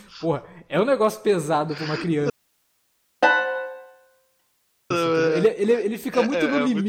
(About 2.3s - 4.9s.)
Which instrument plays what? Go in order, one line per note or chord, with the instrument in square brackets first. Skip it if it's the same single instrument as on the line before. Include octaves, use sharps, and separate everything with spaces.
[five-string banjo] C5 F#5 A5 B5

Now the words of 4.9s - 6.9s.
Não, é... ele, ele, ele fica muito é, no é limite.